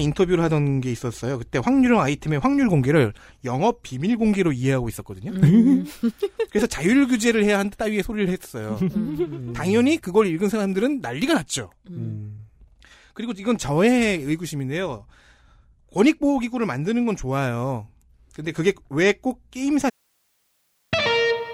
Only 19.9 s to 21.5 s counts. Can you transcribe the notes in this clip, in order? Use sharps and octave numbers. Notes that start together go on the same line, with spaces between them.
E5
D5
A#4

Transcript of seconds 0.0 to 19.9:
인터뷰를 하던 게 있었어요. 그때 확률형 아이템의 확률 공개를 영업 비밀 공개로 이해하고 있었거든요. 그래서 자율 규제를 해야 한다 따위의 소리를 했어요. 당연히 그걸 읽은 사람들은 난리가 났죠. 그리고 이건 저의 의구심인데요. 권익보호기구를 만드는 건 좋아요. 근데 그게 왜꼭 게임사